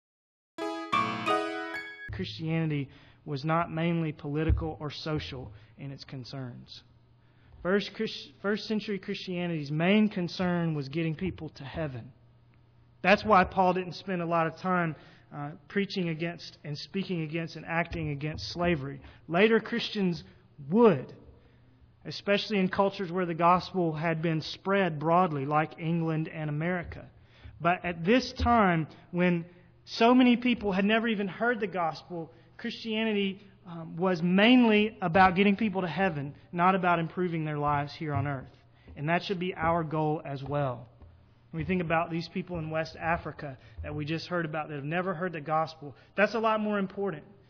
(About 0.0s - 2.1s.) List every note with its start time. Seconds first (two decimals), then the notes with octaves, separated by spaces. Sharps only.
0.58 E4 G#4
0.92 B1 A2 C#6 D6 D7 E7
1.26 E4 G#4 D#5 F#5 D#6 D#7
1.74 G#6 C#7